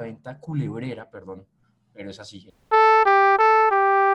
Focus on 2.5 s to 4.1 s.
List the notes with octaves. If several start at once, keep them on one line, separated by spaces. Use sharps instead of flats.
A4
G4
A4
G4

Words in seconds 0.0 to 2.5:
venta culebrera, perdón, pero es así,